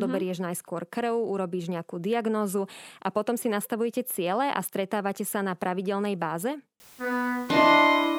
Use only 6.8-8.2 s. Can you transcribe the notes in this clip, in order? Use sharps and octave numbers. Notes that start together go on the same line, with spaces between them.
B3
D4 E4 D#5 C6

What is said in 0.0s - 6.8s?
odoberieš mm-hmm. najskôr krv, urobíš nejakú diagnózu a potom si nastavujete ciele a stretávate sa na pravidelnej báze?